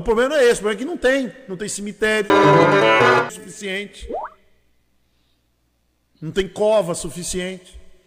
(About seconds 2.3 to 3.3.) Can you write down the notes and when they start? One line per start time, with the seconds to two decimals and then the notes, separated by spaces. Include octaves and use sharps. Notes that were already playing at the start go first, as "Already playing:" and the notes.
Already playing: G2 G3
2.43 D3
2.53 E3
2.62 F3
2.72 G3
2.81 A2 A3
3.00 A#2 A#3